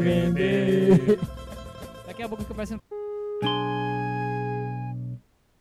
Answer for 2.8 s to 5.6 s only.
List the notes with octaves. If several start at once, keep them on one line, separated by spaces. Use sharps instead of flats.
G#4
B1 D4 G#5 C6